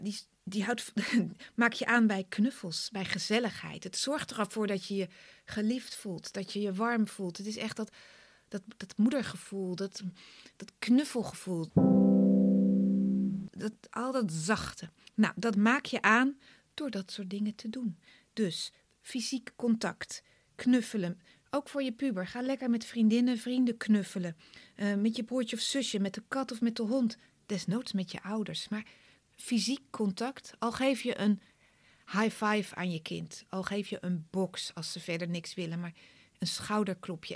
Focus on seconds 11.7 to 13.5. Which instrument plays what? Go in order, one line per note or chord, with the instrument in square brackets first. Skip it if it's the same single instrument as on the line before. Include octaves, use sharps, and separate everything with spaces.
[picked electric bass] E3 G3 C4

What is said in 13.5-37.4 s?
dat, al dat zachte. Nou, dat maak je aan door dat soort dingen te doen. Dus fysiek contact, knuffelen. Ook voor je puber. Ga lekker met vriendinnen, vrienden knuffelen. Uh, met je broertje of zusje, met de kat of met de hond. Desnoods met je ouders. Maar fysiek contact, al geef je een high five aan je kind. Al geef je een box als ze verder niks willen, maar een schouderklopje,